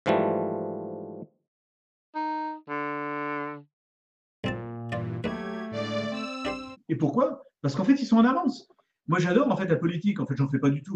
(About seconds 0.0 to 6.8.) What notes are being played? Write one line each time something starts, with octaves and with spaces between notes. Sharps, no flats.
G#2 E3 F3 G3 A3
D#4
D3
B1 A#2 C4 A5
G2 E3 F4 D5
D#2 F#3 A3 G4 B4 G#6
A2 D3 G#3 D5
C4 E6
D4 G4 C5